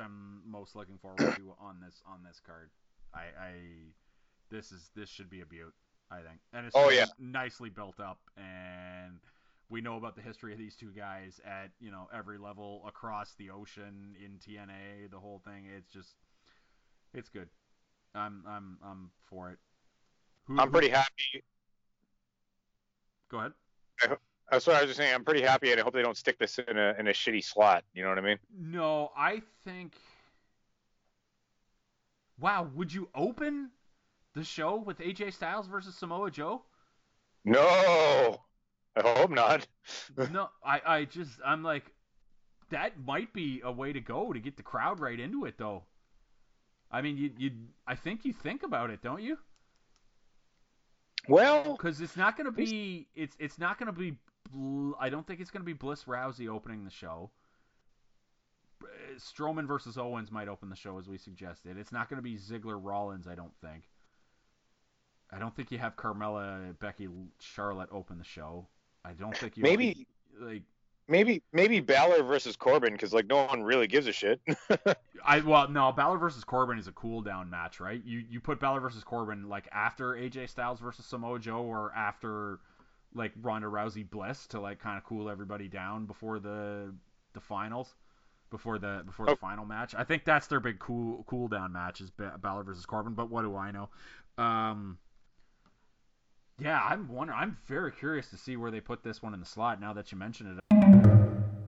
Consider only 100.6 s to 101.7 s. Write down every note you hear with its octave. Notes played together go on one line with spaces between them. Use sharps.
G#3
G3
A#2
G#2